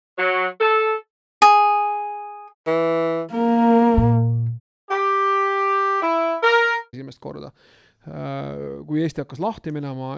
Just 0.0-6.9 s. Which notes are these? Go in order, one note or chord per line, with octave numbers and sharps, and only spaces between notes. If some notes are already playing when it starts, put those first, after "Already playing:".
F#3
A4
G#4
E3
A#3 A#4
A#2
G4
E4
A#4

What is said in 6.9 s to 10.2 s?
esimest korda. Äh, kui Eesti hakkas lahti minema